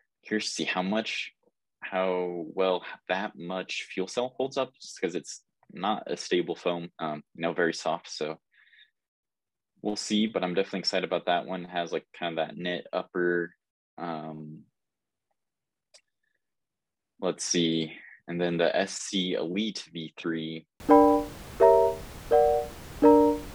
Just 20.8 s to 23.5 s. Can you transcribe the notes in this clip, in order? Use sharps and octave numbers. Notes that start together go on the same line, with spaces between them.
D4 A#4 D5 G5 B5
G4 A#4 C#5 E5 A#5
A#4 D5 F#5
D4 A#4 D5 A#5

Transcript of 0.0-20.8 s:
curious to see how much, how well that much fuel cell holds up, just because it's not a stable foam. Um, you know, very soft. So we'll see. But I'm definitely excited about that one. It has like kind of that knit upper. Um, let's see and then the SC Elite V3